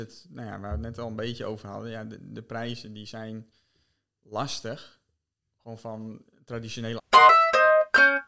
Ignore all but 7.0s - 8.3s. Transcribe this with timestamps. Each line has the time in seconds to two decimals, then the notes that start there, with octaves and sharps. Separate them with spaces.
7.13 A#4 D#5 F#5 C6
7.29 E5
7.53 C5 D#5
7.94 C#4 F6 G6